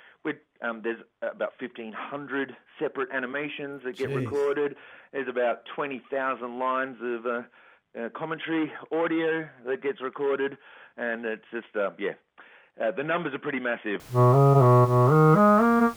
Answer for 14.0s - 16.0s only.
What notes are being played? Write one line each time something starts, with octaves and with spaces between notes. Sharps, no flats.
B2
C#3
C#3
B2
B2
D#3
G#3
A#3
A#3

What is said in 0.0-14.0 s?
we're, um, there's about 1,500 separate animations that get Jeez. recorded. There's about 20,000 lines of uh, uh, commentary audio that gets recorded, and it's just uh, yeah. Uh, the numbers are pretty massive.